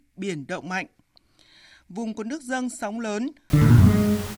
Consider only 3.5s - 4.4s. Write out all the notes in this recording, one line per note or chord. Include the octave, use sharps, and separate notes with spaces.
D3
A2
A#2
F#2
G#3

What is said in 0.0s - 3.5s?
biển động mạnh. Vùng có nước dâng sóng lớn,